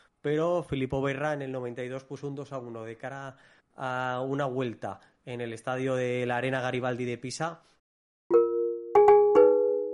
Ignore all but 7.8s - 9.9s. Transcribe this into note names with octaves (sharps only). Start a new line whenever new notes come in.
F4 A#4
G#4 G#5
G#4 G#5
D#4 G#4 B4